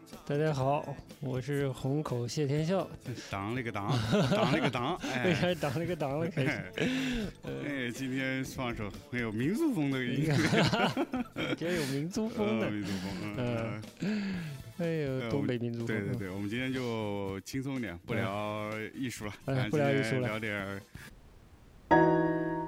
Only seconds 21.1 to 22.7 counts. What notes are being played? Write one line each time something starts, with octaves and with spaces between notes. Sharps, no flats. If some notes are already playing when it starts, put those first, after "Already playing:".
E3 D#4 F#4 A#5 G#6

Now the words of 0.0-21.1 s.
大家好，我是虹口谢天笑。当了个当，当了个当， 为啥哎。当了个当了？开始，哎，今天放首很有民族风的音乐，今天有民族风的呃，民族风，嗯嗯，哎呦，呃东北民族风。对对对，我们今天就轻松一点，不聊艺术了，哎不聊艺术了聊点儿